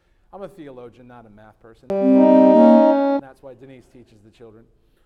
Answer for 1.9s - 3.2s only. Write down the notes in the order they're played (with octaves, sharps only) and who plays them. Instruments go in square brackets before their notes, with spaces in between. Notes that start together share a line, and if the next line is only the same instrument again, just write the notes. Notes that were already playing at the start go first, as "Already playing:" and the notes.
Already playing: [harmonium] G3
[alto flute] C4
[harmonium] D#4
[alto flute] C4
[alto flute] A#3 [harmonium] C#4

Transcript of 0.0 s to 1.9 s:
I'm a theologian, not a math person.